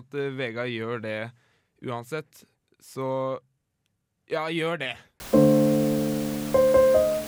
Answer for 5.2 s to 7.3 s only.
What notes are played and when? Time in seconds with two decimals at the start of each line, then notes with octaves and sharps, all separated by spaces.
5.33 D3 A3 C5
6.54 C5
6.74 C5
6.94 D#5